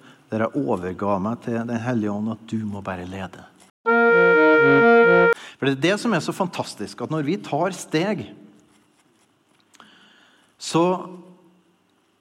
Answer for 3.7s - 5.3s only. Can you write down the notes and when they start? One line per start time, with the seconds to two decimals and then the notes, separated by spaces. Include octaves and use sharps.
3.88 A#3 A#4
4.11 F3
4.34 D#4
4.57 C#3
4.80 A#3
5.03 F3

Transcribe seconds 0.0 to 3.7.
der jeg overga meg til Den hellige ånd at du må bare lede.